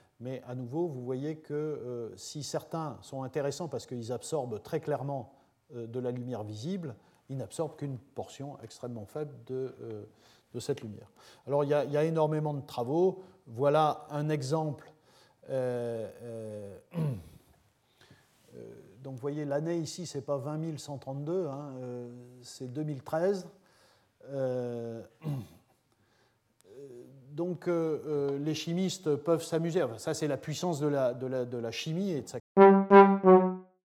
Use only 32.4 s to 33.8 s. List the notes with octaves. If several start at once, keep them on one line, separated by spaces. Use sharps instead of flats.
G3
G3
F#3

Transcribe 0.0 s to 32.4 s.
mais à nouveau, vous voyez que si certains sont intéressants parce qu'ils absorbent très clairement de la lumière visible, il n'absorbe qu'une portion extrêmement faible de, euh, cette lumière. Alors il y, a, énormément de travaux. Voilà un exemple. Euh, euh, donc vous voyez, l'année ici, ce n'est pas 20 132, hein, c'est 2013. donc les chimistes peuvent s'amuser, ça c'est la puissance de la, chimie et de sa